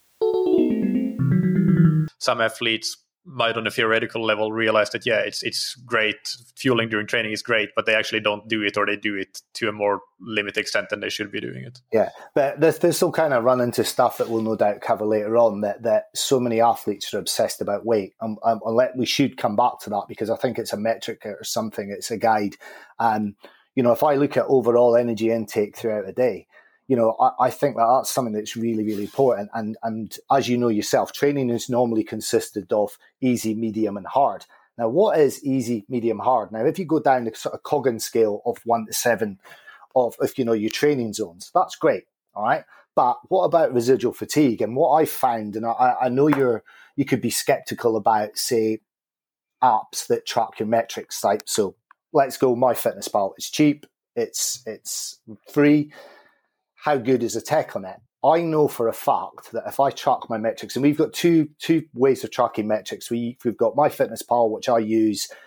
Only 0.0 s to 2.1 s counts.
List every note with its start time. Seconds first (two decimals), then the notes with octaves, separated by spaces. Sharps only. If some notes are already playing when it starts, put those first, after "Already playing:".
0.21 F#4 A4
0.34 F#4 A4
0.46 D#4 F#4
0.53 E4
0.58 B3 D#4
0.70 A3 C4
0.82 G3 B3
0.95 A3 C4
1.19 C3 E3
1.31 D#3 F#3
1.43 D#3 F#3
1.55 E3 G3
1.68 D#3 F#3
1.77 E3
1.85 D#3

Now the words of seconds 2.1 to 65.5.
Some athletes might on a theoretical level realize that yeah it's it's great. Fueling during training is great but they actually don't do it or they do it to a more limited extent than they should be doing it. Yeah but this this will kind of run into stuff that we'll no doubt cover later on that that so many athletes are obsessed about weight. Um, um, we should come back to that because i think it's a metric or something. It's a guide. And um, you know if i look at overall energy intake throughout a day you know, I, I, think that that's something that's really, really important. And and as you know yourself, training is normally consisted of easy, medium, and hard. Now, what is easy, medium, hard? Now, if you go down the sort of Coggan scale of one to seven of if you know your training zones, that's great. All right. But what about residual fatigue? And what I found, and I, I know you're you could be skeptical about, say, apps that track your metrics. Like so, let's go. MyFitnessPal. It's cheap. It's it's free how good is the tech on it? I know for a fact that if I track my metrics, and we've got two two ways of tracking metrics. We, we've got MyFitnessPal, which I use